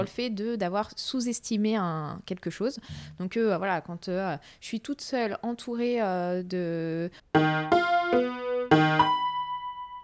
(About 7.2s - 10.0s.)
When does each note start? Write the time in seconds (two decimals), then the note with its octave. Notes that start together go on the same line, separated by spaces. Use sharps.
7.35 D#3
7.72 F4
8.13 B3
8.71 D#3
8.99 B5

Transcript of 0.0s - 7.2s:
le fait de d'avoir sous-estimé quelque chose. Donc voilà, quand je suis toute seule, entourée de...